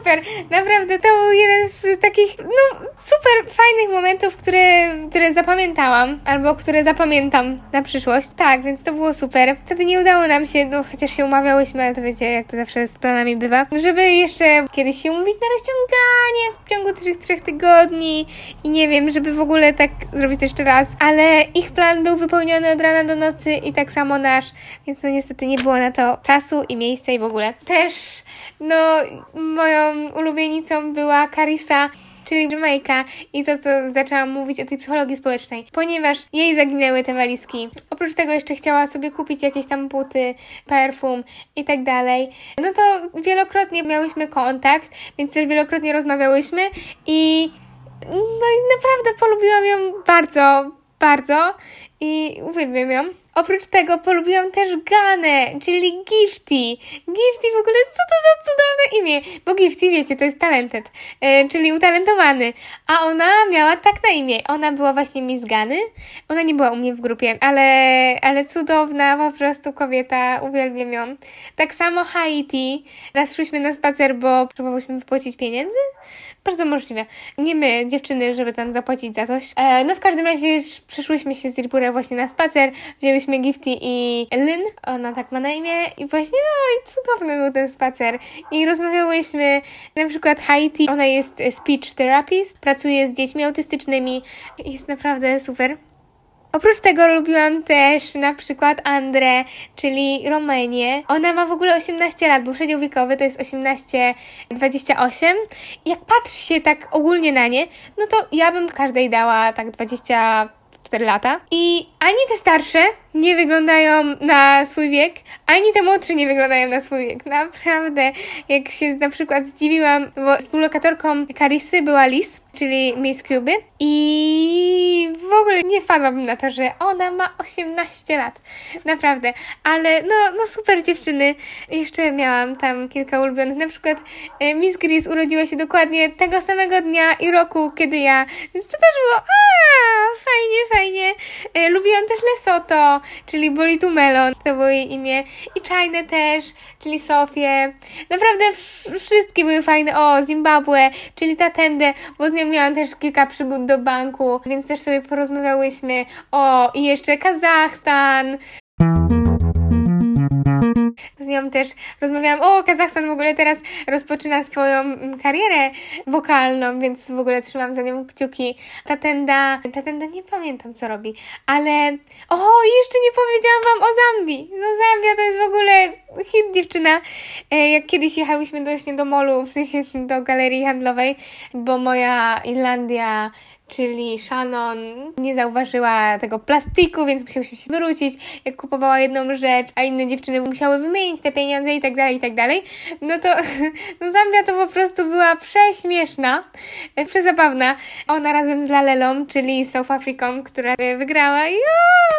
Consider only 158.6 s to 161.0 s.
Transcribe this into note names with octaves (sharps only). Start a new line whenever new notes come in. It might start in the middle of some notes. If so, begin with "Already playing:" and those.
E3
E2
A#3
E2
E2
E2
A#3
F3
A#3
C#3
C#3
C#3
A#3
A#3